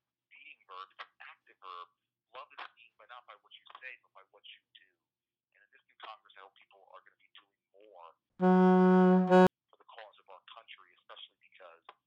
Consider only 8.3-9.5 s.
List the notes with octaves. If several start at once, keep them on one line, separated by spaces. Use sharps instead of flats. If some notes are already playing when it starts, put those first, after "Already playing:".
F#3
F#3